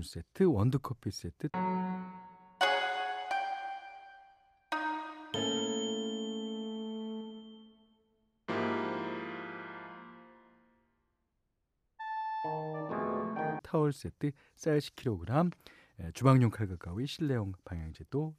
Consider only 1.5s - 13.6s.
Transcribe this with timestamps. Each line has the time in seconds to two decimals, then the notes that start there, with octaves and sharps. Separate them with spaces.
1.54 F#3
2.61 G#4 C#5 F#5
3.31 G5
4.72 D#4
5.34 A3 A#3 C#4 E4 A4 G7
8.48 G#2 F3 A#3 E4 G4
12.00 A5
12.44 D#3
12.74 D5
12.89 F2 B2 G#3 A3
13.36 D3 D#3 G5